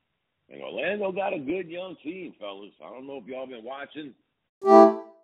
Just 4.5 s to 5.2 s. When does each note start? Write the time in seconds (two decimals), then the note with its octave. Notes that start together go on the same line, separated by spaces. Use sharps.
4.64 G4
4.67 A3
4.70 E4